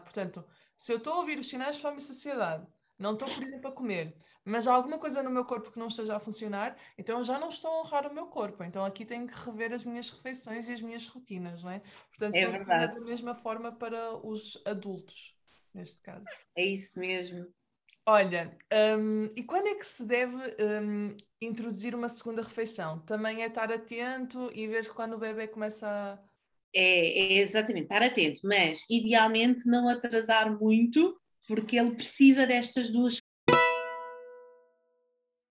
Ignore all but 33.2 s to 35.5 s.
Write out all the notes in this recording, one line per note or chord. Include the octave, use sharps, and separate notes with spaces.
B4 E5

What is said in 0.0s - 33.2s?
Portanto, se eu estou a ouvir os sinais de fome e saciedade, não estou, por exemplo, a comer, mas há alguma coisa no meu corpo que não esteja a funcionar, então eu já não estou a honrar o meu corpo. Então aqui tenho que rever as minhas refeições e as minhas rotinas, não é? Portanto, é da mesma forma para os adultos, neste caso. É isso mesmo. Olha, um, e quando é que se deve um, introduzir uma segunda refeição? Também é estar atento e ver quando o bebê começa a. É, é exatamente, estar atento, mas idealmente não atrasar muito, porque ele precisa destas duas